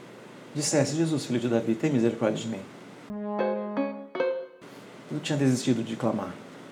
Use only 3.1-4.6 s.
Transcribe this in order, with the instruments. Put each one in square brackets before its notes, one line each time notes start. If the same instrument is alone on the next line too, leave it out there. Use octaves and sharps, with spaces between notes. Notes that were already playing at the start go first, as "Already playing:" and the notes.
Already playing: [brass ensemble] G#3
[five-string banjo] F#4 C5
C#4
F#4 C5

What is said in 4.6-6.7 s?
Eu tinha desistido de clamar.